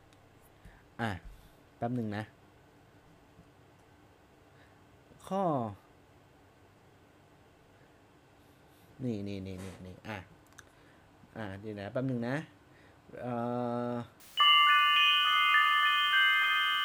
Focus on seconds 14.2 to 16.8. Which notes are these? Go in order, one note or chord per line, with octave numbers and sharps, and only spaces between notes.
D6 A6 C7 F#7
F#6 A6 D#7
A6 D#7 G7
D#6 A6 C7 G7
D#6 A6 D#7
A6 D#7 G7
G6 C7 F#7
D#6 A6 D#7 G7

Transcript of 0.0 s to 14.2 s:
อะแป๊บหนึ่งนะข้อนี่นี่นี่นี่นี่อะอะเดี๋ยวนะแป๊บหนึ่งนะเอ่อ